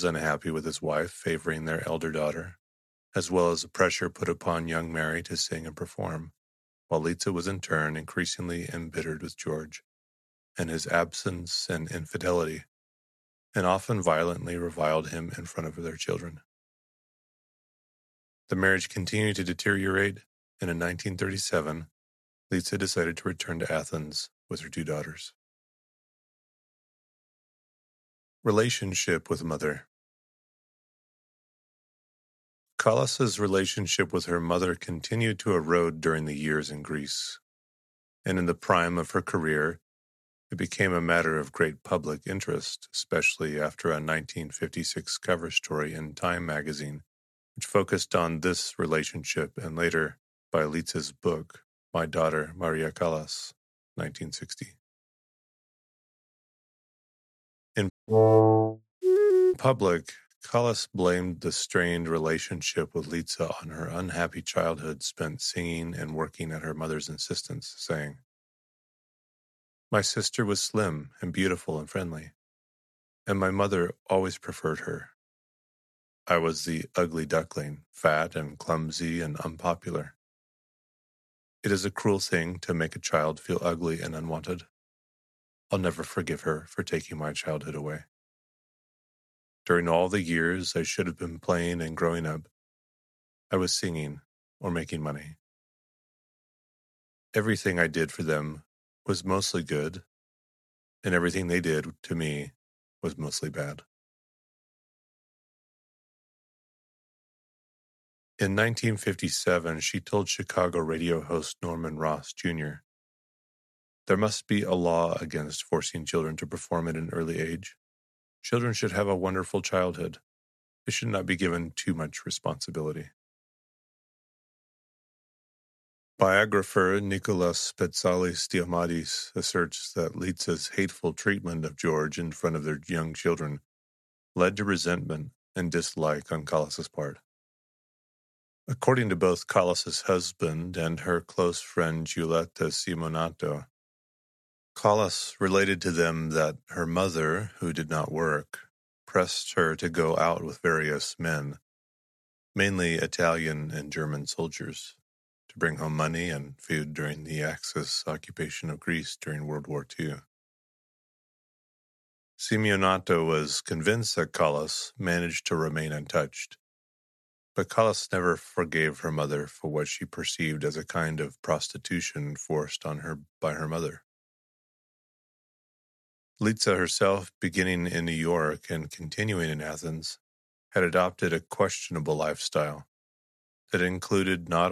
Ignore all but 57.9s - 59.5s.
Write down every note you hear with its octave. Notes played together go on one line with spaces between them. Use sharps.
A2 A4
F#4
G#4
F#4